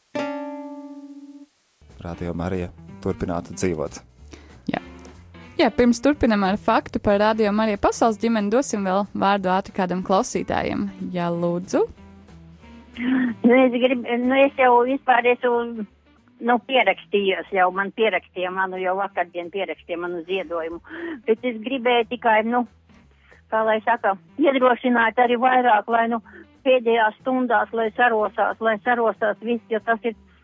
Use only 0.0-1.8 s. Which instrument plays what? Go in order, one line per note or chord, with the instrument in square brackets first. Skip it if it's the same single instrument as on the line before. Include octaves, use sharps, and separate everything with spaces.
[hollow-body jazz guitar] C#4 D4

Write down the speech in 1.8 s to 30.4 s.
radio Marija turpinātu dzīvot. Jā. Jā, pirms turpinam ar faktu par radio Mariju pasaules ģimeni, dosim vēl vārdu ātri kādam klausītājam. Jā, lūdzu. Nu, es, grib, nu, es jau vispār esmu nu, pierakstījos, jau man pierakstīja manu, jau vakardien pierakstīja manu ziedojumu. Bet es gribēju tikai, nu, kā lai saka, iedrošināt arī vairāk, lai, nu, pēdējās stundās, lai sarosās, lai sarosās viss, jo tas ir